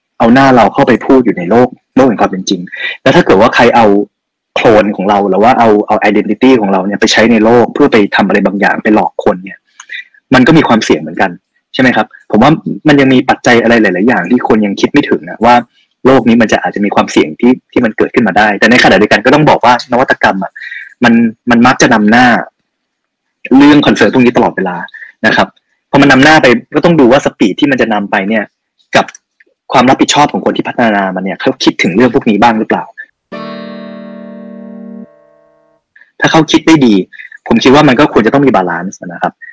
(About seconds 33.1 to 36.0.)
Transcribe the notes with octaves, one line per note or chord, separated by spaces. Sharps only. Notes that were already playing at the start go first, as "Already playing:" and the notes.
D#3 G3 A3 A#3 D5